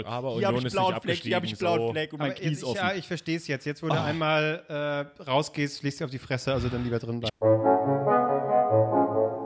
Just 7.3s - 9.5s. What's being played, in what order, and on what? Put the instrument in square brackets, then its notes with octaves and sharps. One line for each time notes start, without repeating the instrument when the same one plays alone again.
[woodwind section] A2
F#3 A3 C#4
C#3
G#3 B3
C#3
G#3 B3
A2
F3 G#3 C#4
A2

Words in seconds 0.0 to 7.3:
Aber hier habe Union ich ist blauen nicht Fleck, hier habe ich blauen so. Fleck und mein Knie ist offen. ja, ich verstehe es jetzt. Jetzt, wo du einmal äh, rausgehst, fliegst du auf die Fresse, also dann lieber drin bleiben.